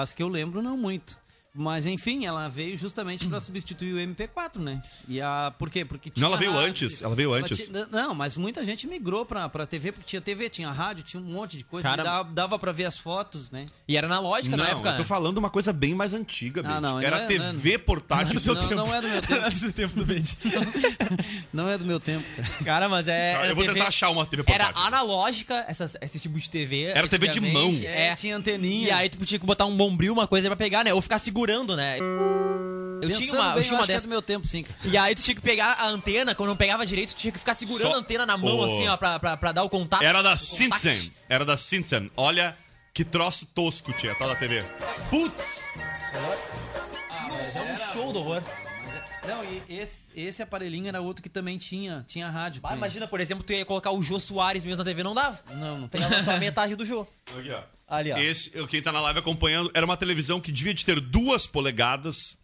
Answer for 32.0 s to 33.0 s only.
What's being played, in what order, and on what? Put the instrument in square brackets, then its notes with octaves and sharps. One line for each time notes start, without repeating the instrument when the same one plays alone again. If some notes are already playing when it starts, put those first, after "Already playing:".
Already playing: [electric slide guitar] F#3
[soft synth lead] G4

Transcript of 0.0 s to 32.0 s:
As que eu lembro, não muito. Mas enfim, ela veio justamente pra substituir o MP4, né? E a por quê? Porque tinha Não, ela veio rádio, antes, ela veio antes. tinha- não, mas muita gente migrou pra, pra TV porque tinha TV, tinha rádio, tinha um monte de coisa, Cara- e dava, dava pra ver as fotos, né? E era na lógica Não, na época. eu tô né? falando uma coisa bem mais antiga. Ah, não, Era não é- TV não é- portátil. Não, não é do meu tempo. do tempo do. Não é do meu tempo. cara. Cara, mas é. Tá, era eu vou TV tentar achar uma TV Era portátil. analógica essas, esse tipo de TV. Era TV de mão. É. tinha anteninha. E aí tu tinha que botar um bombril, uma coisa pra pegar, né? Ou ficar segurando, né?